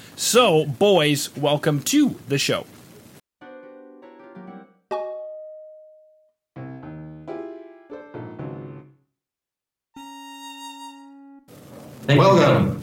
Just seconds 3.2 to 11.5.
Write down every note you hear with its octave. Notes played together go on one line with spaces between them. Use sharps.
B3 D4 F#4 C5 F#5
F#4 G4
D4 E4 C#5 A#5
F4 G4
F#3 A#3 G4
G3 A#3 C4 E4 F#5
F#4 D#5 G#5 C#6
C2
D#2
E4 F4 G4 G#4
D4 A4 C5
A#1 G#2 A4
G#1 C#2 C#3 F#3
C#4 A#5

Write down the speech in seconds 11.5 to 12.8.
Thank you.